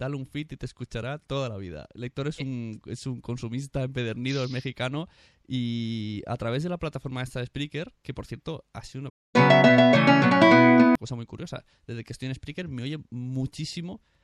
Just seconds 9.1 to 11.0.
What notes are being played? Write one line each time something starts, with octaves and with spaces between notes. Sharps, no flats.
C#3 F#3 B3 B4
E5
B2 B3 E5
E5
C#3 E3 A3 C#5
C#4
A2 F#3 B3
C#4
E4
B2 B3
B3